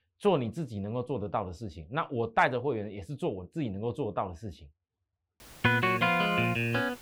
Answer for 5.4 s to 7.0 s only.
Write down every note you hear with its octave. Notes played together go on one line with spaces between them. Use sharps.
A#2 B3 B4
A#2 F#3 F#4
F3 B3 F4
G#3
A#2
A#2
B3 C#4